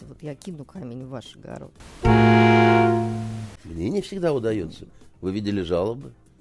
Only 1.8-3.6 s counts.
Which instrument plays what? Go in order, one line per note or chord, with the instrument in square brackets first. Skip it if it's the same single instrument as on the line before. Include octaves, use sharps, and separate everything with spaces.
[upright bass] A2 [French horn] F4 [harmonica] F#4 G#4 A#4